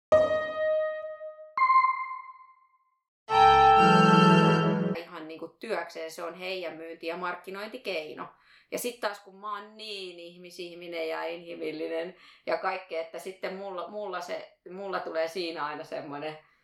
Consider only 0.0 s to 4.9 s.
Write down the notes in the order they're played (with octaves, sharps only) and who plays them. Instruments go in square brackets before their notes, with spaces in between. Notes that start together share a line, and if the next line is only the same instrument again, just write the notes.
[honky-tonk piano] D#5
[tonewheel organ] C6
[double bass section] C#2 [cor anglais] A4 [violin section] G5 G#5 A#5
[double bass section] E3 F#3 G#3 [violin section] F6 G6